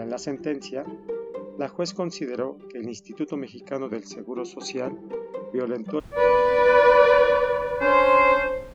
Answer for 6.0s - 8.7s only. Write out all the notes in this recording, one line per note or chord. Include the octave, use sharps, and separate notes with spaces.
B4 D5
C#4 D4 C5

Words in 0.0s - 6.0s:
en la sentencia, la juez consideró que el Instituto Mexicano del Seguro Social violentó